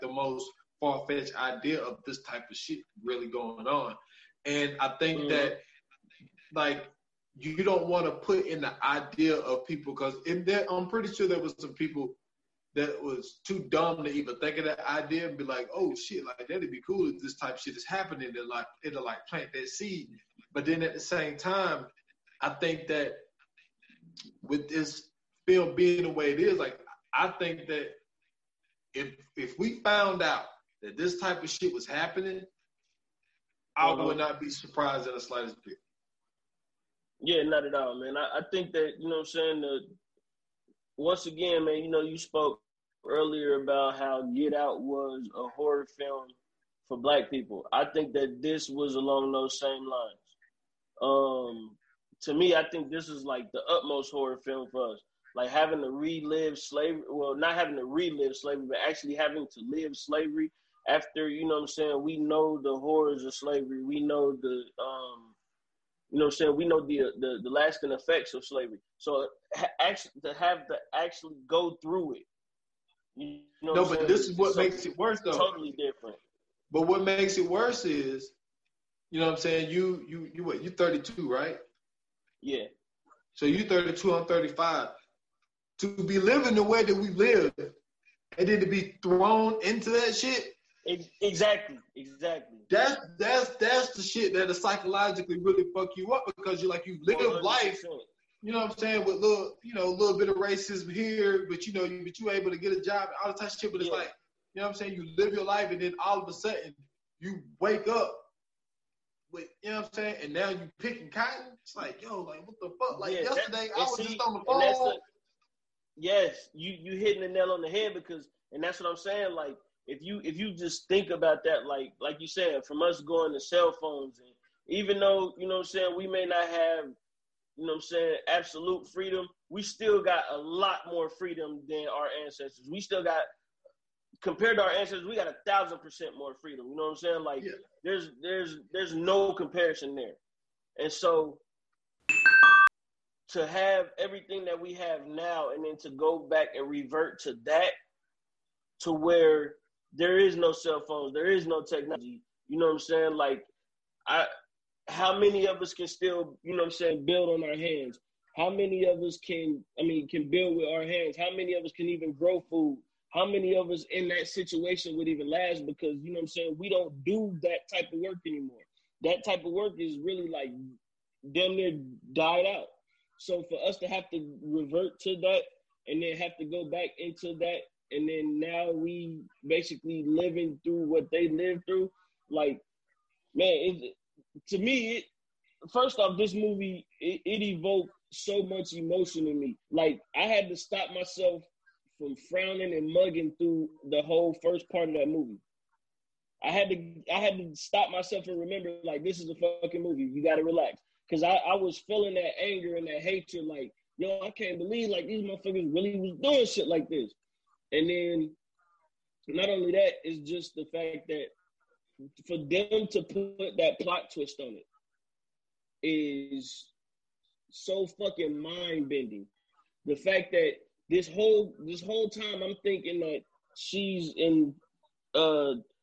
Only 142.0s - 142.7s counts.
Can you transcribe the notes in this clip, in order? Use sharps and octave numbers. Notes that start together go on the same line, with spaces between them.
E7
G6
D6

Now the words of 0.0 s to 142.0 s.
the most far fetched idea of this type of shit really going on. And I think mm that like you don't want to put in the idea of people because in there I'm pretty sure there was some people that was too dumb to even think of that idea and be like, oh shit, like that'd be cool if this type of shit is happening. To like it'll like plant that seed. But then at the same time, I think that with this film being the way it is, like I think that if if we found out that this type of shit was happening, I uh-huh. would not be surprised in the slightest bit. Yeah, not at all, man. I, I think that, you know what I'm saying, the, once again, man, you know, you spoke earlier about how Get Out was a horror film for black people. I think that this was along those same lines. Um, to me, I think this is like the utmost horror film for us. Like having to relive slavery, well, not having to relive slavery, but actually having to live slavery after, you know what I'm saying, we know the horrors of slavery. We know the, um, you know what I'm saying, we know the, the, the lasting effects of slavery. So actually to have to actually go through it you know no, but this is what so, makes it worse, though. Totally different. But what makes it worse is, you know, what I'm saying you you you what you 32, right? Yeah. So you're 32, I'm 35. To be living the way that we live and then to be thrown into that shit. Exactly, exactly. That's that's that's the shit that'll psychologically really fuck you up because you're like you live 100%. life. You know what I'm saying? With little, you know, a little bit of racism here, but you know, you but you able to get a job, all the type of shit. But it's yeah. like, you know what I'm saying? You live your life, and then all of a sudden you wake up with, you know what I'm saying? And now you picking cotton. It's like, yo, like what the fuck? Like yeah, yesterday, I was see, just on the phone. The, yes, you you hitting the nail on the head because, and that's what I'm saying. Like if you if you just think about that, like like you said, from us going to cell phones, and even though you know what I'm saying, we may not have you know what I'm saying, absolute freedom, we still got a lot more freedom than our ancestors. We still got compared to our ancestors, we got a thousand percent more freedom. You know what I'm saying? Like yeah. there's there's there's no comparison there. And so